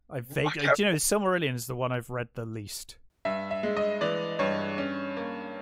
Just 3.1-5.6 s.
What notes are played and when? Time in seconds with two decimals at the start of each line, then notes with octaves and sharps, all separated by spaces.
3.25 G2 E5
3.51 E5
3.63 G#3
3.77 D#5
4.01 E3 D5
4.39 G2 C#5
4.78 C#4
5.17 A#3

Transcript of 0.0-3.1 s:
I vaguely. Do you know, Silmarillion is the one I've read the least.